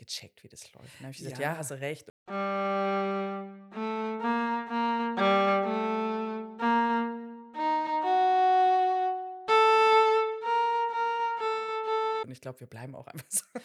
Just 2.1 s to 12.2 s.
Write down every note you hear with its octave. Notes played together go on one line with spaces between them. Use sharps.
G3
A3
A#3
A#3
G3
A3
A#3
D#4
F#4
A4
A#4
A#4
A4
A4